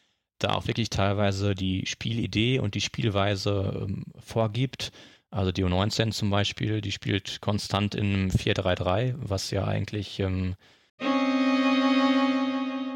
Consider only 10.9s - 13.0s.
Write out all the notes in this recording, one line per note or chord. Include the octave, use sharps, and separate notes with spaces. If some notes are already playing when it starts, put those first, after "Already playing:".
C4 C#4 D#5